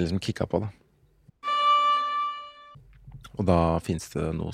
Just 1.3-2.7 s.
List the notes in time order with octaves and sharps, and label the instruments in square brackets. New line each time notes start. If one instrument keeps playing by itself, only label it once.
[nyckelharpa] D5